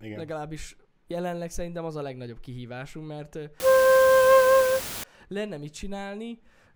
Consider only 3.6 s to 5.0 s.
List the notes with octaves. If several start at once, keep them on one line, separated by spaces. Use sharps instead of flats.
C5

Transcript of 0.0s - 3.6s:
Igen. Legalábbis jelenleg szerintem az a legnagyobb kihívásunk, mert